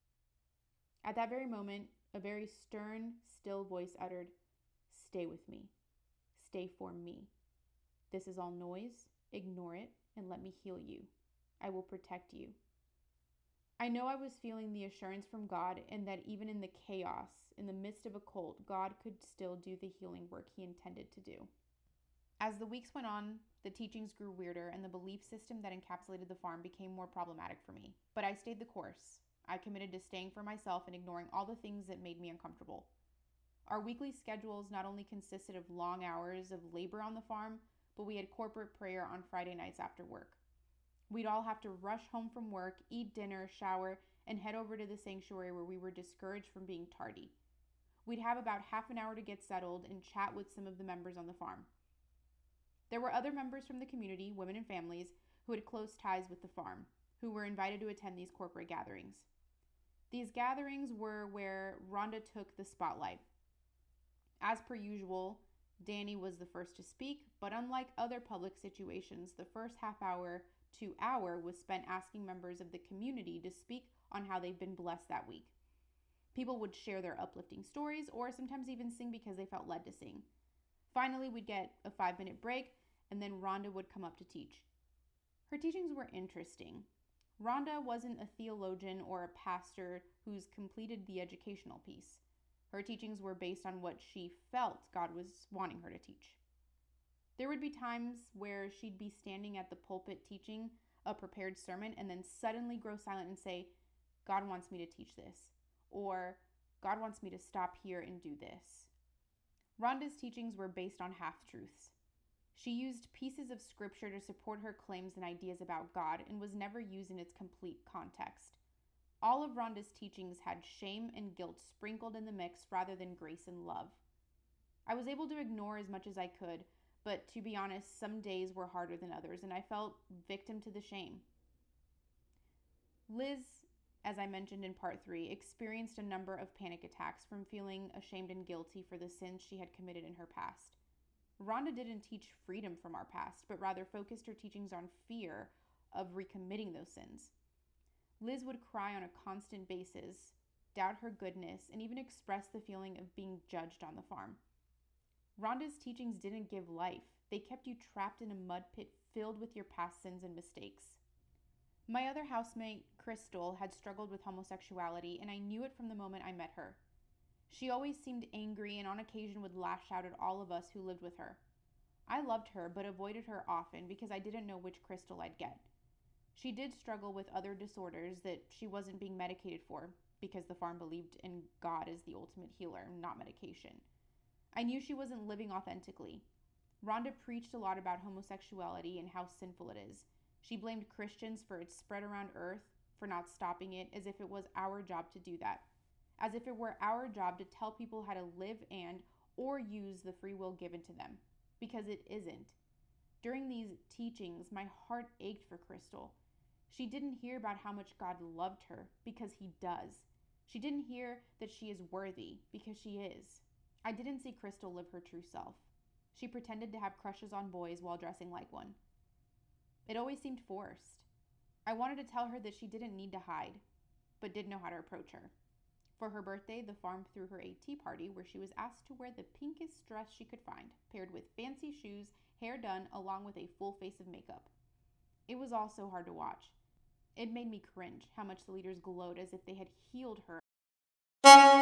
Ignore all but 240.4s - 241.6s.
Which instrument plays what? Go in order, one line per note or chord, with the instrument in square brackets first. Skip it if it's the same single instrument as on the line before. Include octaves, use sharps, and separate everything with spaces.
[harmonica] C#4